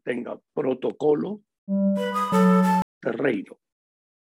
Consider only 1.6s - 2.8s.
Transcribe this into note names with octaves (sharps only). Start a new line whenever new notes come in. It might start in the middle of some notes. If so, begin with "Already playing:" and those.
G3
B4 B5
D#6
F#3 A4
A5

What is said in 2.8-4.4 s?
de reino,